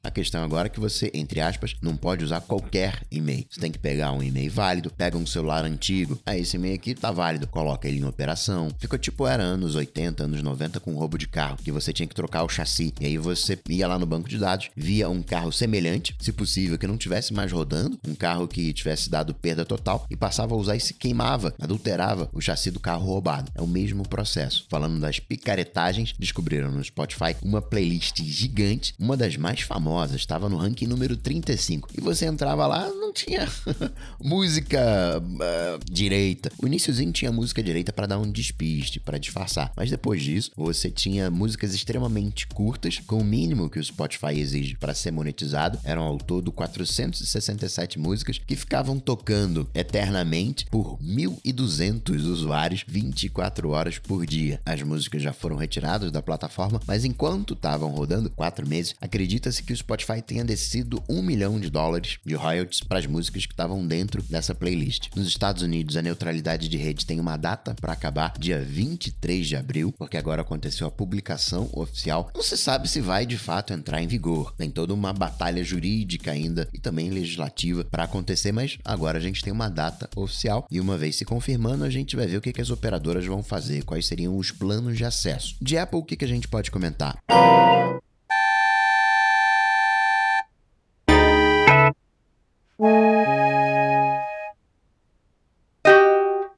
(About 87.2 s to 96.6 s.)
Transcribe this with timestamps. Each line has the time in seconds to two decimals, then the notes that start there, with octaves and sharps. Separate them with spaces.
87.30 A#1 F#2 C3 E3 G4 B4 F5 A#5
88.30 G5 A5
91.08 D2 D#4 G#4 G5 B5 A6
91.67 C#3 A4 B4 E5
92.81 A3 D#5 G#5
93.26 C#3
95.85 F#4 G4 D#5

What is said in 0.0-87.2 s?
A questão agora é que você, entre aspas, não pode usar qualquer e-mail. Você tem que pegar um e-mail válido, pega um celular antigo, aí esse e-mail aqui tá válido, coloca ele em operação. Ficou tipo era anos 80, anos 90 com roubo de carro, que você tinha que trocar o chassi. E aí você ia lá no banco de dados, via um um carro semelhante, se possível que não tivesse mais rodando, um carro que tivesse dado perda total e passava a usar e se queimava, adulterava o chassi do carro roubado. É o mesmo processo. Falando das picaretagens, descobriram no Spotify uma playlist gigante, uma das mais famosas, estava no ranking número 35. E você entrava lá, não tinha música uh, direita. O iníciozinho tinha música direita para dar um despiste, para disfarçar. Mas depois disso, você tinha músicas extremamente curtas, com o mínimo que o Spotify exige para ser monetizado. Eram ao todo 467 músicas que ficavam tocando eternamente por 1.200 usuários 24 horas por dia. As músicas já foram retiradas da plataforma, mas enquanto estavam rodando quatro meses, acredita-se que o Spotify tenha descido um milhão de dólares de royalties para as músicas que estavam dentro dessa playlist. Nos Estados Unidos, a neutralidade de rede tem uma data para acabar, dia 23 de abril, porque agora aconteceu a publicação oficial. Não se sabe se vai de fato entrar em vigor. Tem toda uma batalha jurídica ainda e também legislativa para acontecer, mas agora a gente tem uma data oficial e uma vez se confirmando, a gente vai ver o que, que as operadoras vão fazer, quais seriam os planos de acesso. De Apple, o que, que a gente pode comentar?